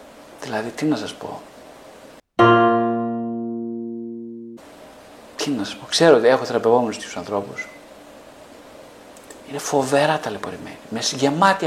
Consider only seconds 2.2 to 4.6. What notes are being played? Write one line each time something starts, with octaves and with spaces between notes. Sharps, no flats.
A#2 F4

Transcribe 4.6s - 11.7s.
Τι να σας πω. Ξέρω ότι έχω θεραπευόμενους του ανθρώπους. Είναι φοβερά ταλαιπωρημένοι. Με γεμάτη